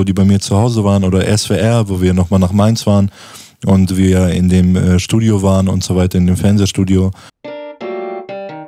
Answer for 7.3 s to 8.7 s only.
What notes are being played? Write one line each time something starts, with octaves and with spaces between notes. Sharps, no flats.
D4 A#4
F#3 G3 A3 A#3 F4 G4
G3
D#3